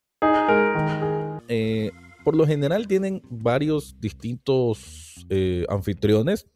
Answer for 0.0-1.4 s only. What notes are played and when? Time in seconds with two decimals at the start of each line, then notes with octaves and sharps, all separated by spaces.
0.22 D#4 G#4
0.48 G#3 A#4
0.75 D#3
1.02 G#4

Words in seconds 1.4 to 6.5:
Eh, por lo general tienen varios distintos eh, anfitriones.